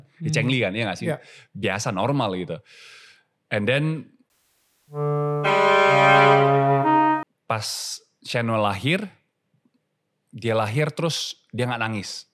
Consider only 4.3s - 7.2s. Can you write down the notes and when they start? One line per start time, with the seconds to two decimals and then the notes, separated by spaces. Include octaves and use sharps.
4.90 D3
5.45 G3 G#3
5.88 C#3
6.84 D#4